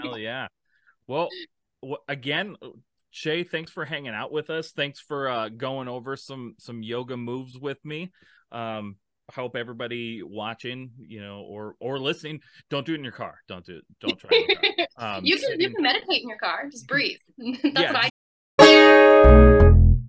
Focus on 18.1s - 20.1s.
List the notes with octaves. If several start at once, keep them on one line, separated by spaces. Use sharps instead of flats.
D#4 G#4 C#5
B1 A3
E1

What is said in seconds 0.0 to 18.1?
Hell yeah. Well, again, Chey, thanks for hanging out with us. Thanks for uh, going over some some yoga moves with me. Um, hope everybody watching, you know, or or listening, don't do it in your car. Don't do it. Don't try. It in your car. Um, you can you can meditate in your car just breathe that's yeah, what i